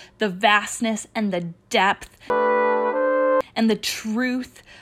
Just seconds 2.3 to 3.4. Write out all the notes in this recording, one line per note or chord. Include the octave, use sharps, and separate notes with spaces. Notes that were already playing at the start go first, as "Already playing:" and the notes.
Already playing: A3 D4 G4 B4
D4 A4 C5